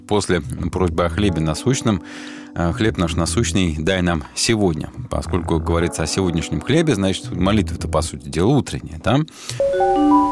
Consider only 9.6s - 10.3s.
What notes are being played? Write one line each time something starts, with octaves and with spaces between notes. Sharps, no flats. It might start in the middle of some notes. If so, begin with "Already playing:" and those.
Already playing: C#5
F#4
G5
D4
B5